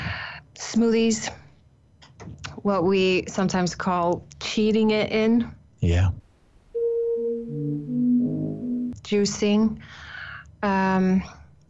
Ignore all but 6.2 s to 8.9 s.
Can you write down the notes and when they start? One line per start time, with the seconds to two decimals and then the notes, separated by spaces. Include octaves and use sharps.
6.75 A#4
7.17 A#3
7.49 D3
7.86 B3
8.19 G#1
8.60 B3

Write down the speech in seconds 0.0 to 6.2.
smoothies, what we sometimes call cheating it in Yeah.